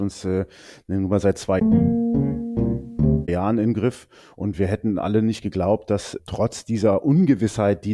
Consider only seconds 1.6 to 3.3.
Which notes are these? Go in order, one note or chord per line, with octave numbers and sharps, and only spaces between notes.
A3
G1 F2 C3 A#3
C#2 C#3
C2 A#2
D2 C3